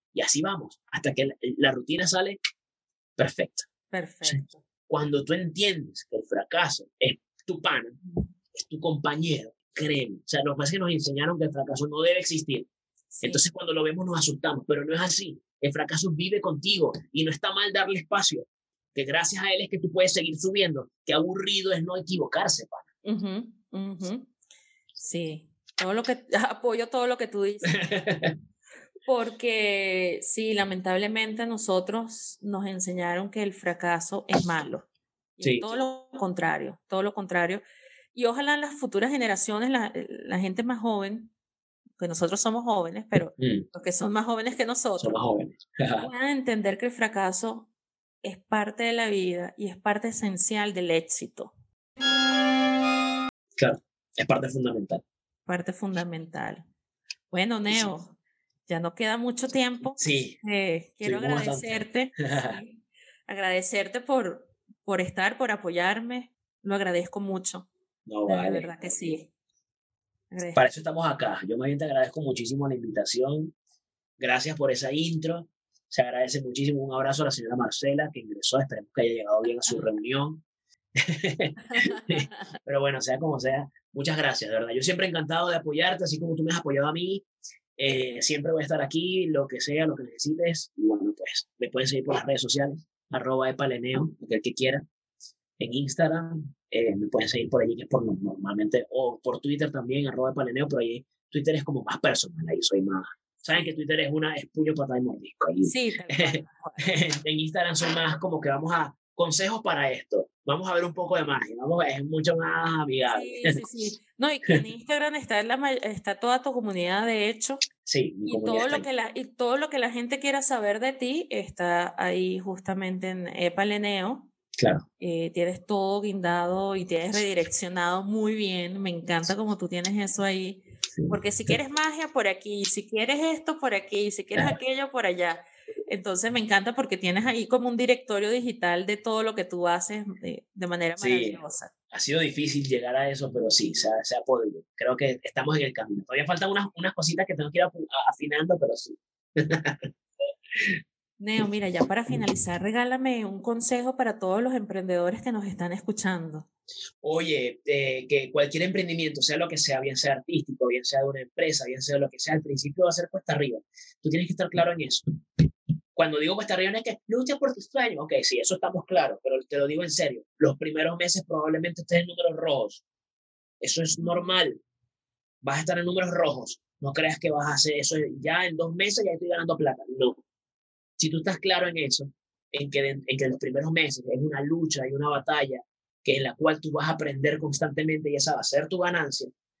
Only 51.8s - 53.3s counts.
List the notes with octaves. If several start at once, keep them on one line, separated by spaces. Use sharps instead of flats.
C4 F6 G#6
D5
F5 D#6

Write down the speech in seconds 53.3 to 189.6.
Claro, es parte fundamental. Parte fundamental. Bueno, Neo, ya no queda mucho tiempo. Sí. Eh, quiero agradecerte. agradecerte por, por estar, por apoyarme. Lo agradezco mucho. No, vale. De verdad que sí. Para eso estamos acá. Yo más bien te agradezco muchísimo la invitación. Gracias por esa intro. Se agradece muchísimo. Un abrazo a la señora Marcela que ingresó. Esperemos que haya llegado bien a su reunión. Pero bueno, sea como sea, muchas gracias, de verdad. Yo siempre encantado de apoyarte, así como tú me has apoyado a mí. Eh, siempre voy a estar aquí, lo que sea, lo que necesites. Y bueno, pues me pueden seguir por las redes sociales, arroba epaleneo, el que quiera. En Instagram, eh, me pueden seguir por allí, que es por normalmente, o por Twitter también, arroba epaleneo, pero ahí Twitter es como más personal, ahí soy más. Saben que Twitter es una es puño, patada y mordisco. Ahí. Sí, en Instagram soy más como que vamos a consejos para esto. Vamos a ver un poco de magia, vamos es mucho más amigable. Sí, sí, sí. No, y que en Instagram está, la, está toda tu comunidad, de hecho. Sí, mi y todo lo que la Y todo lo que la gente quiera saber de ti está ahí justamente en Epaleneo. Claro. Eh, tienes todo guindado y tienes redireccionado muy bien. Me encanta como tú tienes eso ahí. Porque si quieres magia, por aquí. Si quieres esto, por aquí. Si quieres aquello, por allá. Entonces me encanta porque tienes ahí como un directorio digital de todo lo que tú haces de, de manera maravillosa. Ha sido difícil llegar a eso, pero sí, se ha, se ha podido. Creo que estamos en el camino. Todavía faltan unas, unas cositas que tengo que ir afinando, pero sí. Neo, mira, ya para finalizar, regálame un consejo para todos los emprendedores que nos están escuchando. Oye, eh, que cualquier emprendimiento, sea lo que sea, bien sea artístico, bien sea de una empresa, bien sea lo que sea, al principio va a ser cuesta arriba. Tú tienes que estar claro en eso. Cuando digo cuesta arriba, no es que lucha por tus sueños. Ok, sí, eso estamos claros, pero te lo digo en serio. Los primeros meses probablemente estés en números rojos. Eso es normal. Vas a estar en números rojos. No creas que vas a hacer eso ya en dos meses ya estoy ganando plata. No. Si tú estás claro en eso, en que, en que los primeros meses es una lucha y una batalla que en la cual tú vas a aprender constantemente y esa va a ser tu ganancia,